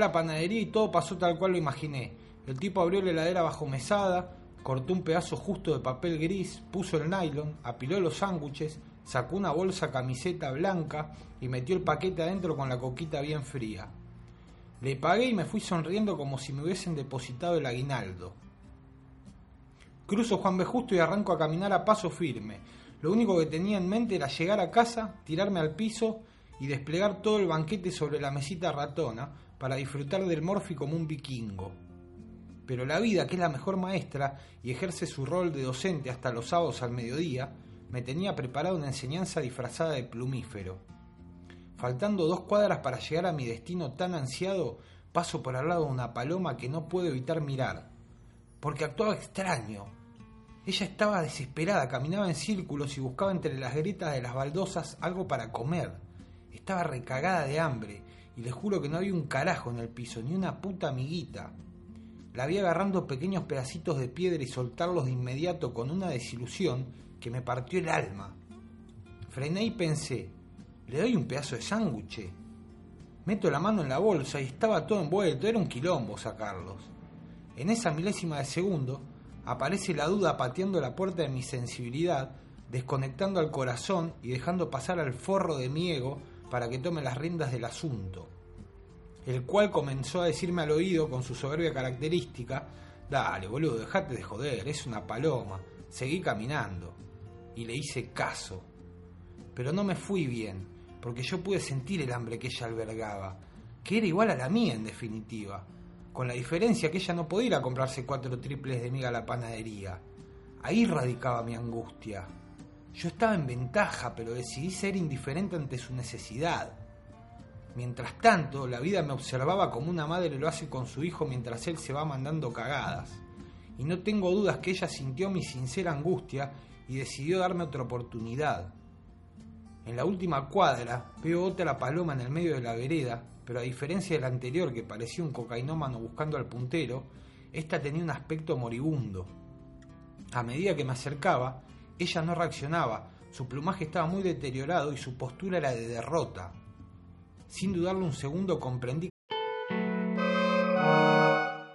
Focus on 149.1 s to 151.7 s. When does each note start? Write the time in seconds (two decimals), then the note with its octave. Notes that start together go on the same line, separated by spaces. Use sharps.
149.31 A4 B4
149.70 F#3 A3
150.17 C5 C#5 D#6
150.76 D#3 F#5